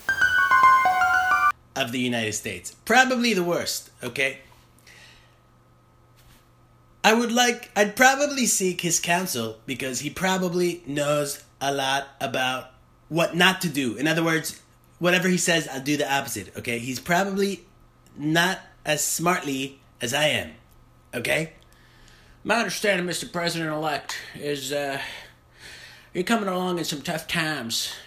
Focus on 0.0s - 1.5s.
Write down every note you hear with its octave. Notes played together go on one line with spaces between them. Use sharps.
G6
F#6
C#6
C6
C6
F#5
F6
F#6
D6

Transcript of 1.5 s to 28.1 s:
of the United States. Probably the worst, okay? I would like, I'd probably seek his counsel because he probably knows a lot about what not to do. In other words, whatever he says, I'll do the opposite, okay? He's probably not as smartly as I am, okay? My understanding, Mr. President elect, is uh, you're coming along in some tough times.